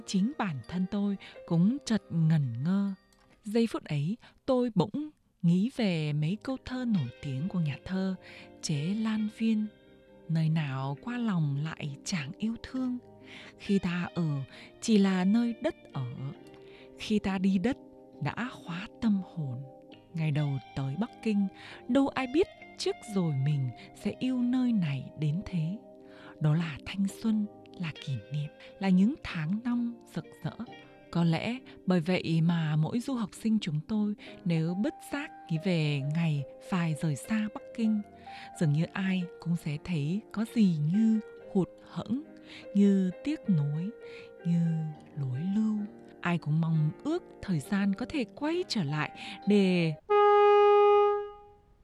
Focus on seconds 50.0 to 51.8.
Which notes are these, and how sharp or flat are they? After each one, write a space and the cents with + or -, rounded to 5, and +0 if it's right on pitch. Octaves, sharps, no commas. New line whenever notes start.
G#4 -15